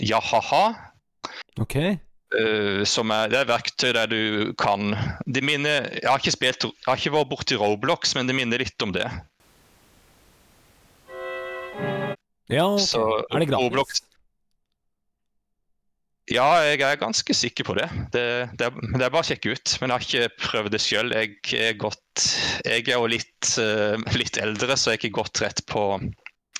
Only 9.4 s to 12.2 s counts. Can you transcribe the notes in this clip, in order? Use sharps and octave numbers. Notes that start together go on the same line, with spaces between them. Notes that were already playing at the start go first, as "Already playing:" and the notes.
F#4 C5 E5
A#2 C#3 E3 G3 G#3 G#4